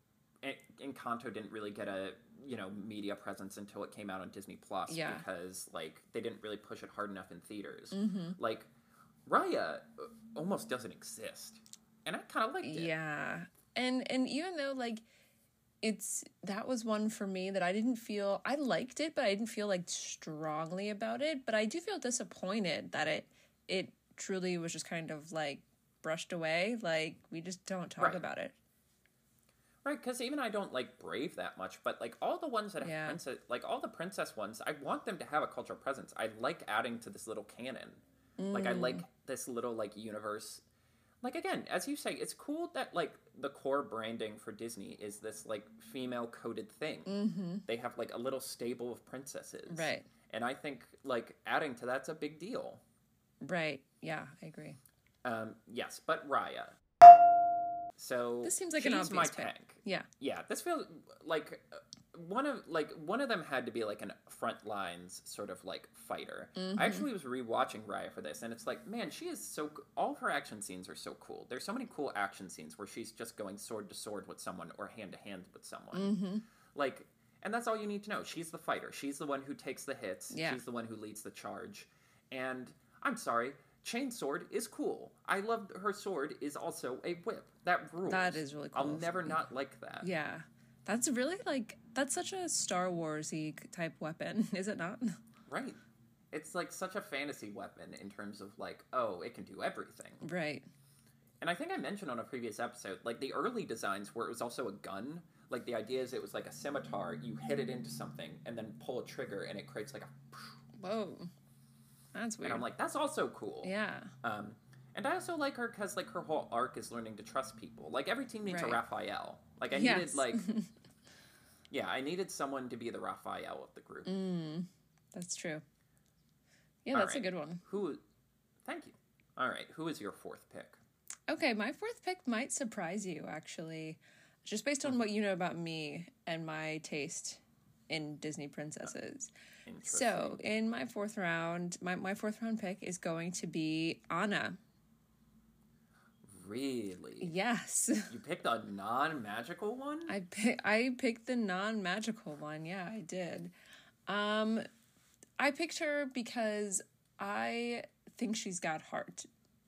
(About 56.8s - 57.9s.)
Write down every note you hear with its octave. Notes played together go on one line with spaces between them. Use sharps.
F5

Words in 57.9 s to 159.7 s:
So This seems like an she's my obvious pick. Yeah. Yeah, this feels like one of like one of them had to be like an front lines sort of like fighter. Mm-hmm. I actually was rewatching Raya for this, and it's like, man, she is so. All her action scenes are so cool. There's so many cool action scenes where she's just going sword to sword with someone or hand to hand with someone. Mm-hmm. Like, And that's all you need to know. She's the fighter. She's the one who takes the hits. Yeah. She's the one who leads the charge. And I'm sorry, chain sword is cool. I love her sword is also a whip. That rules. That is really cool. I'll never not like that. Yeah. That's really like that's such a Star Warsy type weapon, is it not? Right. It's like such a fantasy weapon in terms of like, oh, it can do everything. Right. And I think I mentioned on a previous episode, like the early designs where it was also a gun. Like the idea is it was like a scimitar, you hit it into something and then pull a trigger and it creates like a. Whoa. That's weird. And I'm like, that's also cool. yeah. Um, and I also like her because like her whole arc is learning to trust people. Like every team needs a Raphael. Like I Yes. needed like. yeah, I needed someone to be the Raphael of the group. Mm, that's true. Yeah, All that's a good one. Who? Thank you. All right, who is your fourth pick? Okay, my fourth pick might surprise you actually. Just based on mm-hmm. what you know about me and my taste in Disney princesses. Uh, interesting. So, in my fourth round, my, my fourth round pick is going to be Anna. Really, Yes. you picked a non-magical one. I pick, I picked the non-magical one. Yeah, I did. Um I picked her because I think she's got heart.